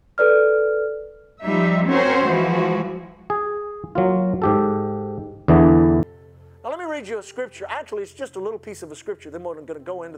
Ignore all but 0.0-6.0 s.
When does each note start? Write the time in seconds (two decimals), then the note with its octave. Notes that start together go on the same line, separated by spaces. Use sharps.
0.18 A4 B4 D5 F6
1.43 F3 G3 D#4 E5
1.88 C4 C#4 F#4 A#4 C5
2.27 E3 F3 G#3 F#4
3.30 G#4
3.95 F#3 A#3 F4
4.42 G#2 G4 A4
5.48 E2 D3 E3 B3 D4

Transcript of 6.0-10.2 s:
Now, let me read you a scripture. Actually, it's just a little piece of a scripture, then we're going to go into